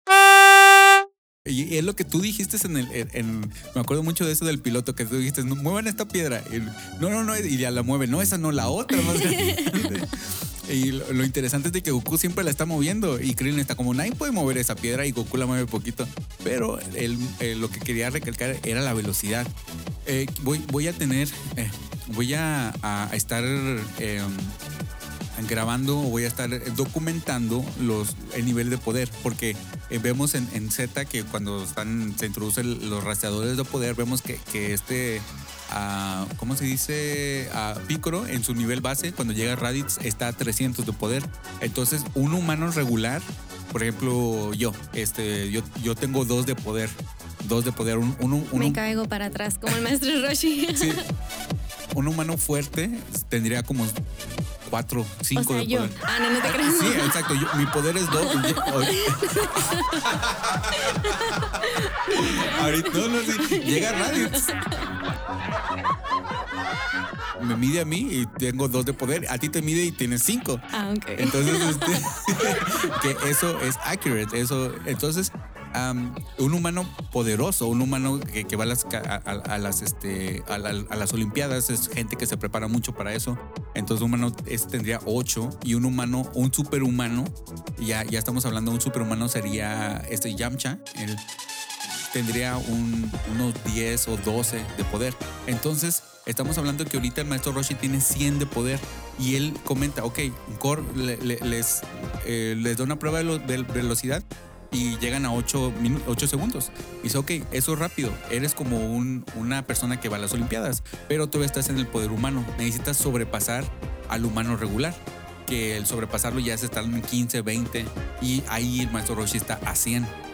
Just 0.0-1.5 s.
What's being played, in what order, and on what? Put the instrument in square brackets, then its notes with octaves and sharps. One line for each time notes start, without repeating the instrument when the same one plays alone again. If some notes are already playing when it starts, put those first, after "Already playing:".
[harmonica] G4